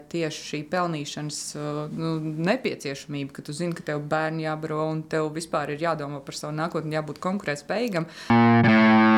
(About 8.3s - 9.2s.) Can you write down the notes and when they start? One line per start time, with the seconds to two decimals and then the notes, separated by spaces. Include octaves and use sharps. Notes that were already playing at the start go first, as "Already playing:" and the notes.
Already playing: A#2
8.64 A#2
8.68 A2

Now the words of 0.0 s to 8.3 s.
tieši šī pelnīšanas uh, nu, nepieciešamība, ka tu zini, ka tev bērni jābaro un tev vispār ir jādomā par savu nākotni, jābūt konkurētspējīgam,